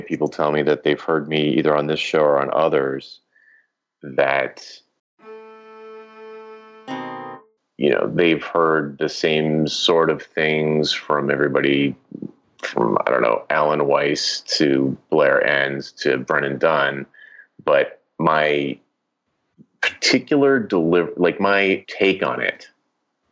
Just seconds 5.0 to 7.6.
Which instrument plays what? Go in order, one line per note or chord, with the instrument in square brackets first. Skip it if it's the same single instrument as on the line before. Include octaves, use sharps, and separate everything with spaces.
[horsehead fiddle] A3 A4
[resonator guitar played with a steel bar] B2 D#3 C4